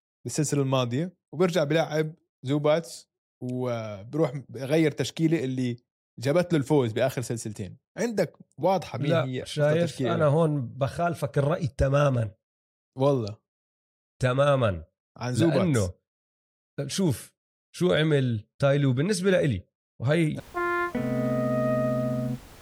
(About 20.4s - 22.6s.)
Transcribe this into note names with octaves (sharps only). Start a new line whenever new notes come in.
F4
C3 A3 B3 D#5